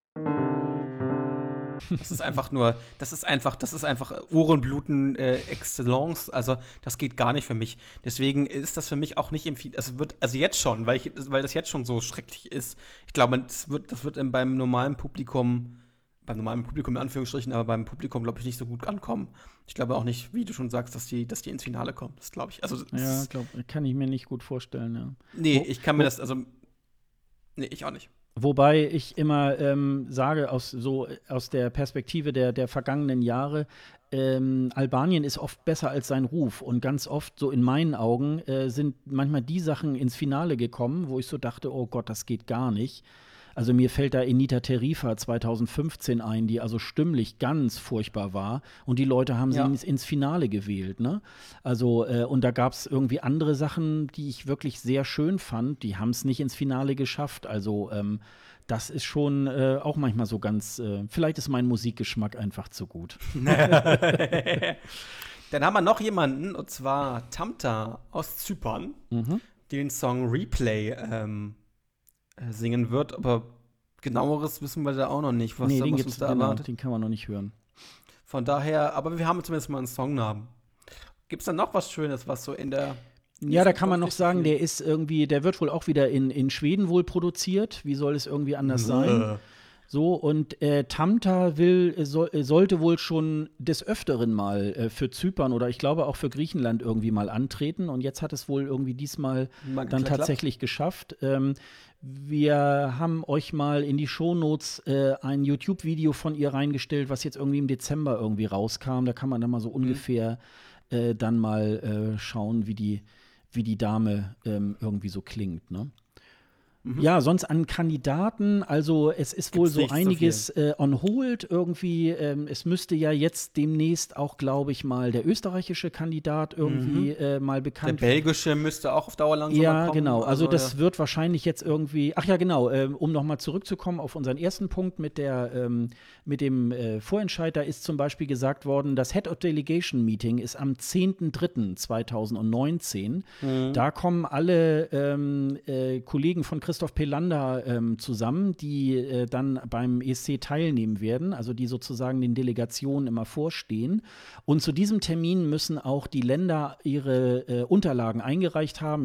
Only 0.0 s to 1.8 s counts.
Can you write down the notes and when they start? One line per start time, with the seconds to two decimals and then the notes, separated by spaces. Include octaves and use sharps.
0.16 D#3
0.26 D3
0.37 C3
1.00 C3
1.10 D3